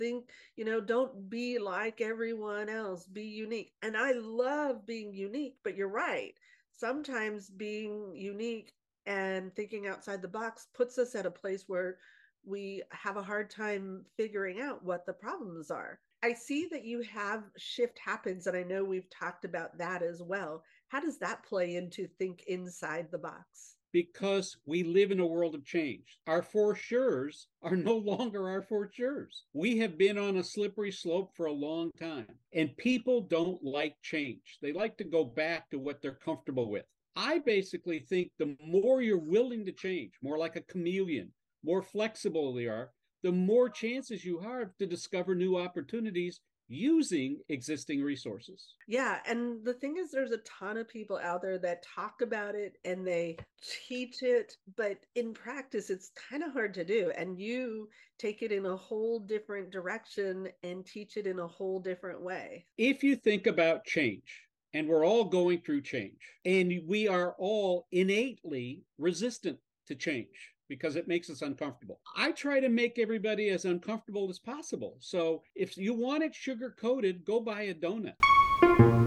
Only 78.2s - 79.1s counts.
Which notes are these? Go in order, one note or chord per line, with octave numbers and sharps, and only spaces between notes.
C#6
F4
A#2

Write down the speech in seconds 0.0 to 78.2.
Think, you know, don't be like everyone else, be unique. And I love being unique, but you're right. Sometimes being unique and thinking outside the box puts us at a place where we have a hard time figuring out what the problems are. I see that you have shift happens, and I know we've talked about that as well. How does that play into think inside the box? Because we live in a world of change. Our for sures are no longer our for sures. We have been on a slippery slope for a long time, and people don't like change. They like to go back to what they're comfortable with. I basically think the more you're willing to change, more like a chameleon, more flexible they are, the more chances you have to discover new opportunities using existing resources. Yeah. And the thing is, there's a ton of people out there that talk about it and they teach it, but in practice, it's kind of hard to do. And you take it in a whole different direction and teach it in a whole different way. If you think about change, and we're all going through change, and we are all innately resistant to change because it makes us uncomfortable. I try to make everybody as uncomfortable as possible. So if you want it sugar coated, go buy a donut.